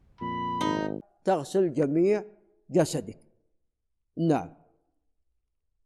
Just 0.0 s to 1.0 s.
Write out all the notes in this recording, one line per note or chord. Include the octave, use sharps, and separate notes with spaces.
F2 A#2 B5
G#1 D#4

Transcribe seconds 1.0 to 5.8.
تغسل جميع جسدك. نعم.